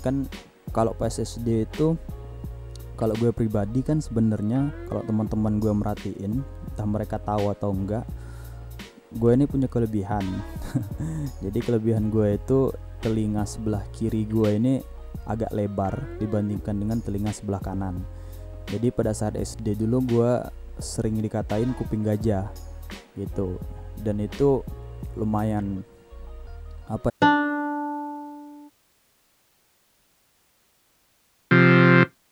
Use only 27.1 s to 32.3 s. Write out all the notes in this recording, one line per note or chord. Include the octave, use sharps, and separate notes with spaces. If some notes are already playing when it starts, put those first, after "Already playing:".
D4
C3 F3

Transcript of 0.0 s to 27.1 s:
kan kalau PSSD itu kalau gue pribadi kan sebenarnya kalau teman-teman gue merhatiin entah mereka tahu atau enggak gue ini punya kelebihan. Jadi kelebihan gue itu telinga sebelah kiri gue ini agak lebar dibandingkan dengan telinga sebelah kanan. Jadi pada saat SD dulu gue sering dikatain kuping gajah gitu. Dan itu lumayan apa